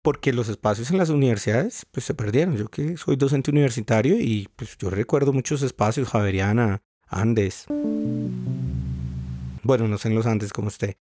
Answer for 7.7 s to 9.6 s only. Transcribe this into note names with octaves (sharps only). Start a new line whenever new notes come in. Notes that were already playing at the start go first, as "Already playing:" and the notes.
Already playing: D4
A3
B2
F#3
C3
D2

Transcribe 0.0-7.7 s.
Porque los espacios en las universidades pues se perdieron. Yo que soy docente universitario y pues yo recuerdo muchos espacios, Javeriana, Andes.